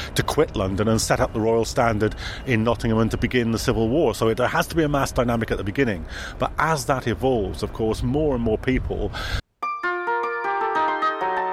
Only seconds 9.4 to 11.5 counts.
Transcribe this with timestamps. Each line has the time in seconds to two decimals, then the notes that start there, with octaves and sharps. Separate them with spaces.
9.62 D6
9.83 F4
10.07 A#4
10.23 D6
10.44 G4
10.61 A4
10.75 D#4
10.88 C6
11.02 D#5
11.21 F#3
11.37 A5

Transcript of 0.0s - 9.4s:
to quit London and set up the Royal Standard in Nottingham and to begin the Civil War. So it, there has to be a mass dynamic at the beginning. But as that evolves, of course, more and more people